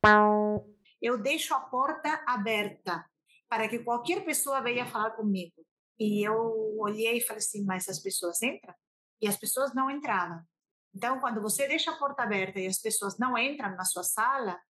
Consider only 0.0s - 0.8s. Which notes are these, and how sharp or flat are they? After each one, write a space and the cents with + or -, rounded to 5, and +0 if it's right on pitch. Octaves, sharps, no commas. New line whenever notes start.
G#3 +20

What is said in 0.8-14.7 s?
eu deixo a porta aberta para que qualquer pessoa venha falar comigo. E eu olhei e falei assim: mas as pessoas entram? E as pessoas não entravam. Então, quando você deixa a porta aberta e as pessoas não entram na sua sala,